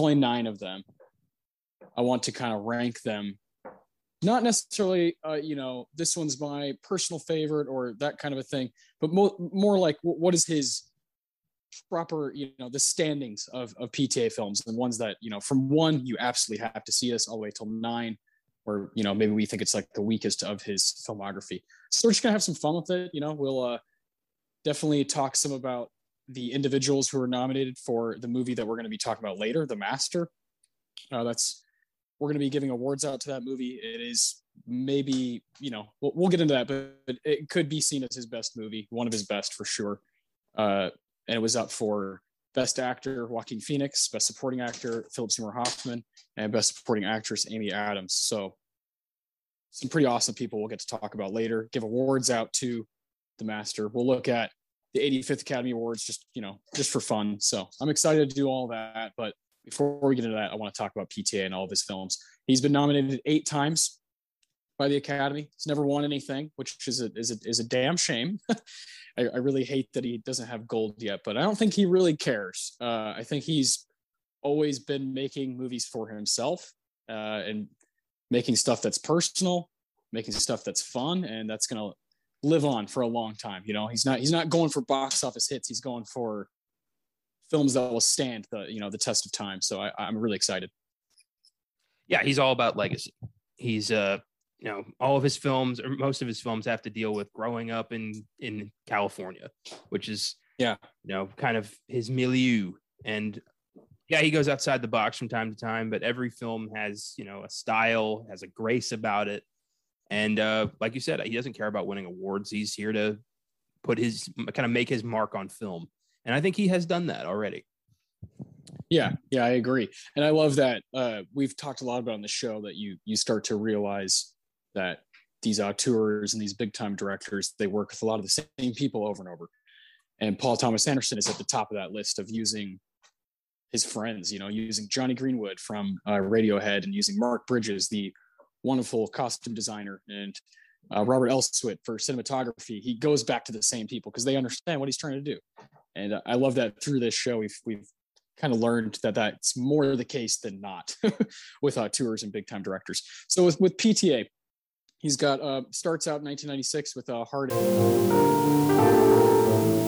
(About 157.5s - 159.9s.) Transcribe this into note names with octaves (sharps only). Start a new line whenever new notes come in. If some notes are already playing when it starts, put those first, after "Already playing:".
Already playing: A#2 C5
G3
A#2
G3
D3 A#4
A3
D3
A3
G4
A#2 A4
G4
A3
A4
A#2 A#4
A3
A2
E3 A3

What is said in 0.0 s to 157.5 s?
only nine of them. I want to kind of rank them, not necessarily, uh, you know, this one's my personal favorite or that kind of a thing, but more, more like what is his proper, you know, the standings of of PTA films, the ones that you know, from one you absolutely have to see this all the way till nine or you know maybe we think it's like the weakest of his filmography. So we're just gonna have some fun with it you know? We'll uh, definitely talk some about the individuals who are nominated for the movie that we're going to be talking about later the master. Uh, that's we're going to be giving awards out to that movie. It is maybe you know we'll, we'll get into that but it could be seen as his best movie one of his best for sure. Uh, and it was up for best actor joaquin phoenix best supporting actor philip seymour hoffman and Best Supporting Actress Amy Adams. So some pretty awesome people we'll get to talk about later. Give awards out to the master. We'll look at the 85th Academy Awards just you know just for fun. So I'm excited to do all that. But before we get into that, I want to talk about PTA and all of his films. He's been nominated eight times by the Academy. He's never won anything, which is a is a, is a damn shame. I, I, really hate that he doesn't have gold yet, but I don't think he really cares. Uh, I think he's always been making movies for himself uh, and making stuff that's personal, making stuff that's fun, and that's going to live on for a long time. You know, he's not he's not going for box office hits. He's going for films that will stand the you know the test of time. So I, I'm really excited. Yeah, he's all about legacy. He's uh you know all of his films or most of his films have to deal with growing up in in California, which is yeah you know kind of his milieu and yeah, he goes outside the box from time to time, but every film has, you know, a style, has a grace about it. And uh, like you said, he doesn't care about winning awards. He's here to put his kind of make his mark on film. And I think he has done that already. Yeah, yeah, I agree. And I love that uh, we've talked a lot about on the show that you you start to realize that these auteurs and these big time directors, they work with a lot of the same people over and over. And Paul Thomas Anderson is at the top of that list of using his friends, you know, using Jonny Greenwood from uh, Radiohead and using Mark Bridges, the wonderful costume designer, and uh, Robert Elswit for cinematography. He goes back to the same people because they understand what he's trying to do. And uh, I love that through this show, we've, we've kind of learned that that's more the case than not with uh, auteurs and big time directors. So with, with PTA, he's got uh, starts out in 1996 with uh, Hard